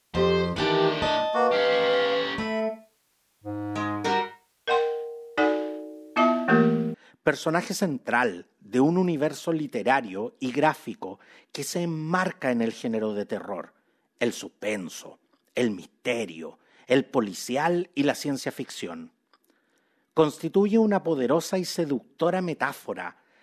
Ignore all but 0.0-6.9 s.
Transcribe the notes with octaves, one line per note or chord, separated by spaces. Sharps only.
F2 G4 C5
A2 D#3 E3 D4 G4 A5
D#5 A5
A#3 F#4 B4
C#4 G4 F5
A3 E5 B5
G#2
G#3
G3 F#4 A#4
A#4 D#5 F#5 G5 C6
D#4 F#4 A4 D5 F#5 G#5
B3 E4 F4 D#5 E5 A5
E3 A3 A#3 F4 G4 A#4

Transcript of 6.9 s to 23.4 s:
personaje central de un universo literario y gráfico que se enmarca en el género de terror, el suspenso, el misterio, el policial y la ciencia ficción. Constituye una poderosa y seductora metáfora